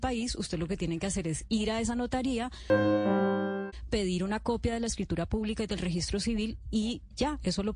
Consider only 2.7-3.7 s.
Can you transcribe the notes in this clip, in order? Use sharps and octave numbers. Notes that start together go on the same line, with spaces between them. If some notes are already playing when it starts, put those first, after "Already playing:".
Already playing: G#2 C5
G3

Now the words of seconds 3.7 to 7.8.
pedir una copia de la escritura pública y del registro civil y ya, eso lo